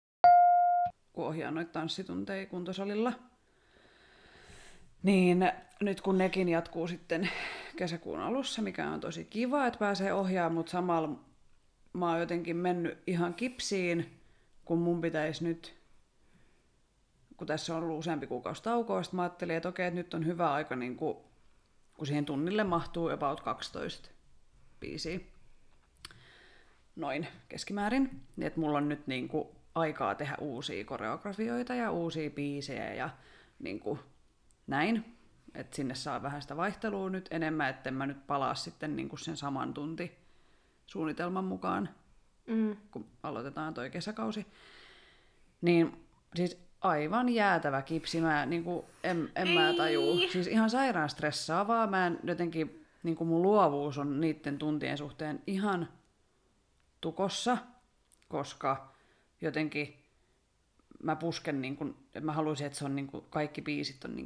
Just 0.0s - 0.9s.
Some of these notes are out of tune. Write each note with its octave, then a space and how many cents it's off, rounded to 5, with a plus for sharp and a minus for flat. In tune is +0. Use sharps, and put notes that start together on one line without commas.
F5 +20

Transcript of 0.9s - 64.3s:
kun ohjaan noita tanssitunteja kuntosalilla. Niin nyt kun nekin jatkuu sitten kesäkuun alussa, mikä on tosi kiva, että pääsee ohjaamaan, mutta samalla mä oon jotenkin mennyt ihan kipsiin, kun mun pitäisi nyt, kun tässä on ollut useampi kuukausi taukoa, sitten mä ajattelin, että okei, että nyt on hyvä aika, niin kun, kun siihen tunnille mahtuu about 12 biisiä noin keskimäärin. Niin että mulla on nyt niin kuin aikaa tehdä uusia koreografioita ja uusia biisejä ja niin kuin näin. Että sinne saa vähän sitä vaihtelua nyt enemmän, että mä nyt palaa sitten niin kuin sen saman tunti suunnitelman mukaan, mm. kun aloitetaan toi kesäkausi. Niin siis aivan jäätävä kipsi. Mä niin kuin, en, en mä tajuu. Siis ihan sairaan stressaavaa. Mä en jotenkin niin kuin mun luovuus on niiden tuntien suhteen ihan tukossa, koska jotenkin mä pusken, niin kuin, mä haluaisin, että se on niin kuin, kaikki biisit on niin